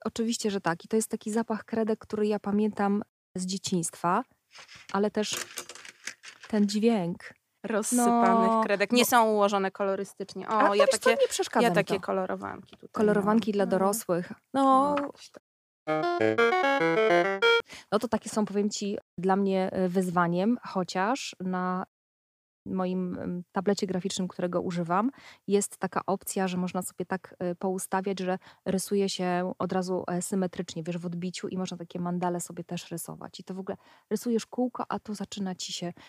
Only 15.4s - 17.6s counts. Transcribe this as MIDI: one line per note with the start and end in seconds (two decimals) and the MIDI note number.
15.88 16.00 51
16.02 16.18 65
16.20 16.31 45
16.38 16.48 58
16.51 16.59 66
16.63 16.77 61
16.80 16.94 52
16.96 17.07 57
17.10 17.23 53
17.24 17.35 55
17.42 17.57 70